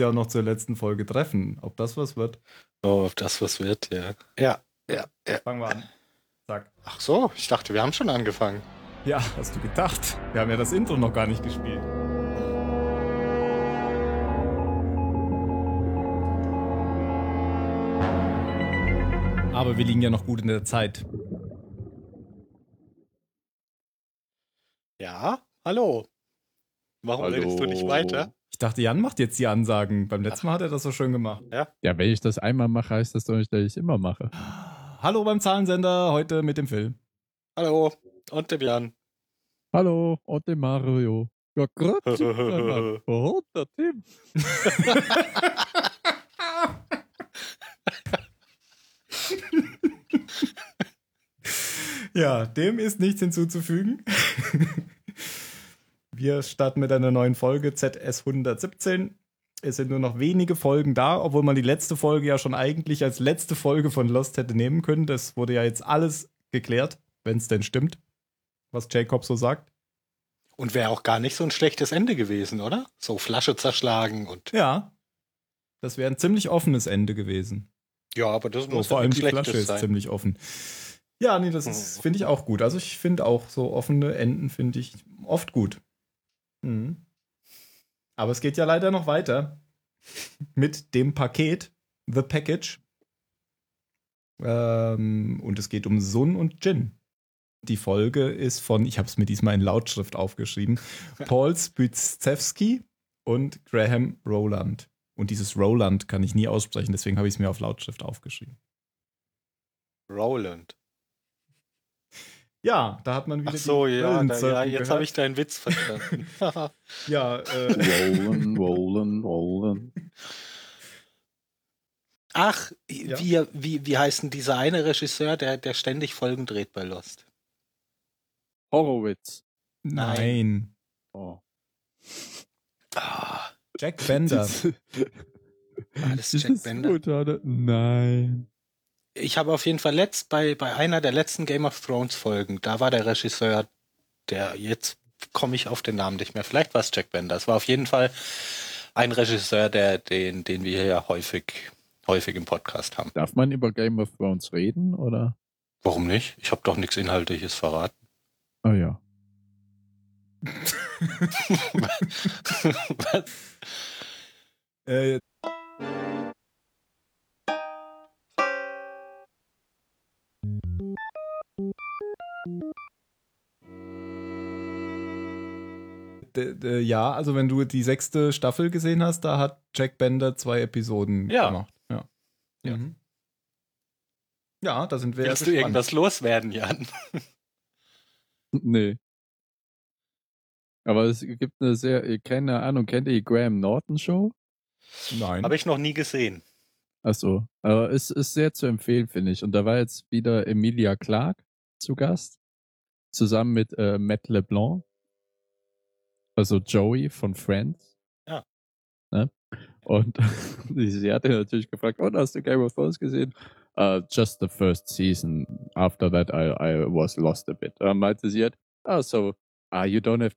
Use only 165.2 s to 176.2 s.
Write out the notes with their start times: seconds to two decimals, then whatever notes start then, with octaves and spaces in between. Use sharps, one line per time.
165.44 E4 E5
165.80 G2 C#3 A#3 D4 A5
167.48 D#4 G5 G#5
168.38 C#4 G4 C5
170.43 G#2
170.64 F2
170.80 G3
170.97 A5
171.15 D#5
171.58 G3
171.78 D6
172.01 G#4
172.20 F5
172.46 F3
172.61 D#4
172.77 D6
173.66 F#2 E4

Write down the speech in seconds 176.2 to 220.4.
d- d- ja, also wenn du die sechste Staffel gesehen hast, da hat Jack Bender zwei Episoden Ja. gemacht. Ja. Ja. Mhm. Ja, da sind wir Willst du irgendwas loswerden, Jan? Nee. Aber es gibt eine sehr, keine Ahnung, kennt ihr die Graham Norton Show? Nein. Habe ich noch nie gesehen. Ach so. Aber es ist sehr zu empfehlen, finde ich. Und da war jetzt wieder Emilia Clarke zu Gast. Zusammen mit äh, Matt LeBlanc. Also Joey von Friends. Ja. Ne? Und sie sie hatte natürlich gefragt, oh, hast du Game of Thrones gesehen? Uh, just the first season. After that, I, I was lost a bit. Dann meinte sie halt, oh, so, ah, you don't have